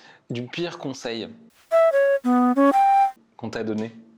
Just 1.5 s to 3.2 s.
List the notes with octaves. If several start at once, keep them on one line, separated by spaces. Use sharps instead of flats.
E5
C#5
B3
C#4
G5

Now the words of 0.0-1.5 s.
du pire conseil